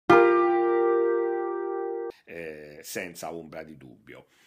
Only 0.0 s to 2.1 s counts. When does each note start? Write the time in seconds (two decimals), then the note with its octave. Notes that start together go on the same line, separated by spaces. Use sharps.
0.09 F4 G4 A#4